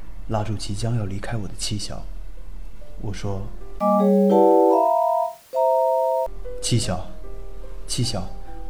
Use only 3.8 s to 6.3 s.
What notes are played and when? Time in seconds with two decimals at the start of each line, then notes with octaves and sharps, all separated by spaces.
3.81 G3 A#3 D#5 G#5 D6
3.99 G3 G#4 C#5
4.30 E4 G4 B4 D5 F#5 A5
4.70 E5 F5 A#5 B5
5.53 C5 E5 A#5